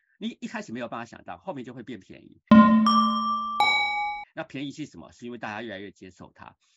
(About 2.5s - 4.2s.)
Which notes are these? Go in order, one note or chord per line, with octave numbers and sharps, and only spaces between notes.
A3
D6
G#5